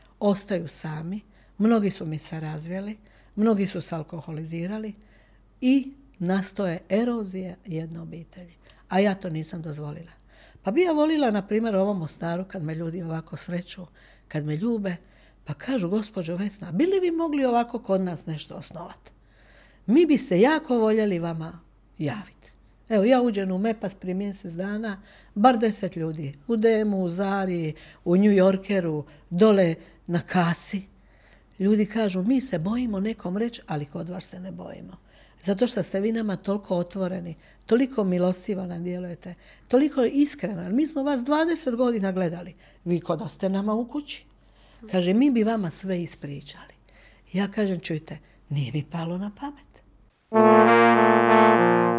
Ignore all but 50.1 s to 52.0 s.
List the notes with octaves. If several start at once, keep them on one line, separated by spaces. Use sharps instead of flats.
A#2 A3
A#3
A3
A3
F3